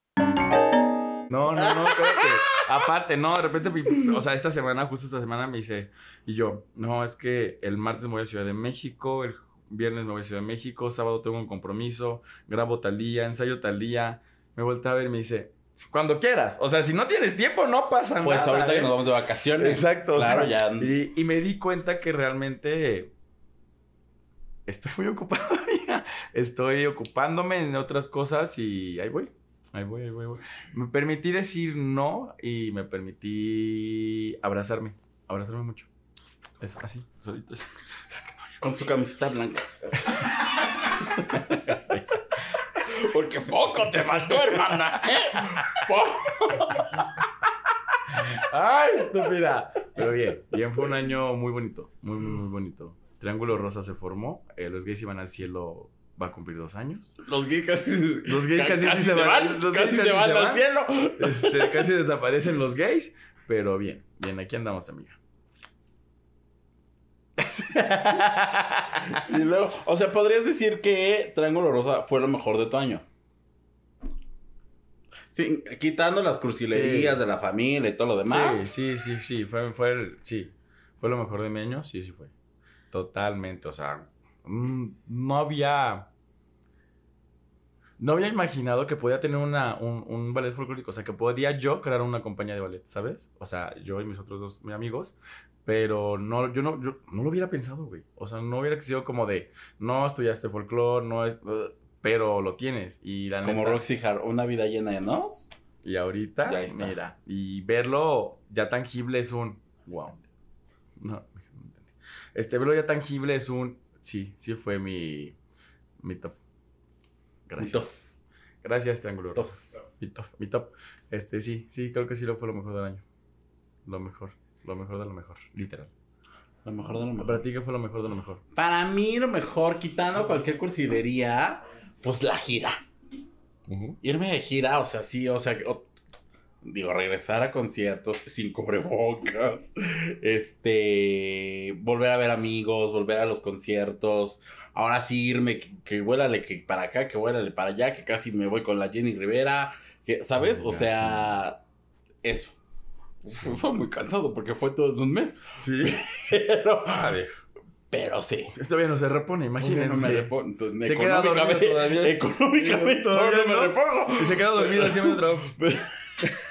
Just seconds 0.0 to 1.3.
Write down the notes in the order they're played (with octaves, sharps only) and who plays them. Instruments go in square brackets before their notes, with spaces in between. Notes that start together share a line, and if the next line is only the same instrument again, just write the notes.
[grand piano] G2 D4 [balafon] C#4
[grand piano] B1 C#7 [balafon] A5
[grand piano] D#4 G#4 A5 [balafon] A#4 C#5 F#5
[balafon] B3 D5 A#5